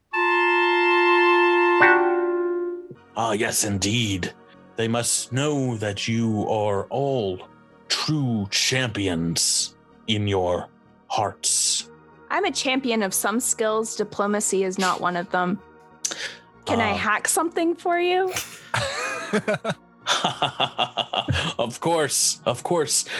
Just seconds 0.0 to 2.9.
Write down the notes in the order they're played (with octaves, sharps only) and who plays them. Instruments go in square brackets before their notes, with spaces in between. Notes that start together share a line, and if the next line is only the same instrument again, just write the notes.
[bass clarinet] F4 [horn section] A5 A#5 C6
[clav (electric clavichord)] D4 F#4 G4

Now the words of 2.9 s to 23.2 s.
Ah, yes, indeed. They must know that you are all true champions in your hearts. I'm a champion of some skills. Diplomacy is not one of them. Can I Ah. hack something for you? of course, of course.